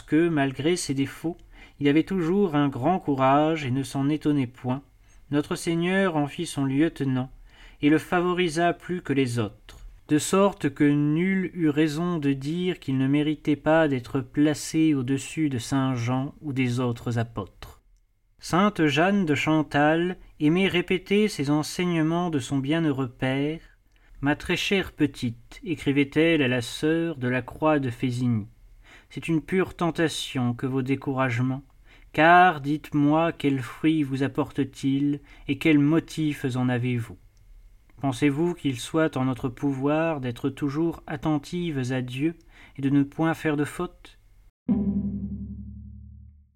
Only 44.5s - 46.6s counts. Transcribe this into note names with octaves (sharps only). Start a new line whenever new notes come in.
D1 G3 G#3 B3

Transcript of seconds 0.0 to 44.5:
que, malgré ses défauts, il avait toujours un grand courage et ne s'en étonnait point. Notre Seigneur en fit son lieutenant et le favorisa plus que les autres, de sorte que nul eut raison de dire qu'il ne méritait pas d'être placé au-dessus de saint Jean ou des autres apôtres. Sainte Jeanne de Chantal aimait répéter ces enseignements de son bienheureux père. Ma très chère petite, écrivait-elle à la sœur de la croix de Fésigny, c'est une pure tentation que vos découragements, car dites-moi quels fruits vous apporte-t-il et quels motifs en avez-vous? Pensez-vous qu'il soit en notre pouvoir d'être toujours attentives à Dieu et de ne point faire de faute